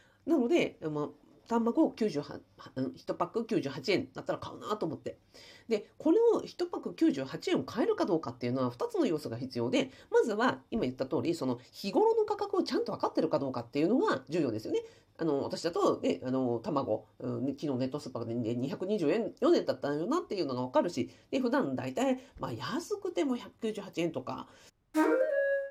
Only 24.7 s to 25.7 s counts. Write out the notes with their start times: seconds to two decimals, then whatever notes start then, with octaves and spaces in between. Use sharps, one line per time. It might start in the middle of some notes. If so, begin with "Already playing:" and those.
24.95 D#4
25.04 A#4
25.12 C5
25.21 D#5
25.30 C#5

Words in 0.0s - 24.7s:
なので、まあ、卵98、1パック98円だったら買うなと思って。で、これを1パック98円を買えるかどうかっていうのは2つの要素が必要で、まずは今言った通り、その日頃の価格をちゃんと分かってるかどうかっていうのが重要ですよね。あの、私だと、ね、あの、卵、うん、昨日ネットスーパーで、ね、220円、4年だったよなっていうのがわかるし、で、普段だいたい、まあ安くても198円とか、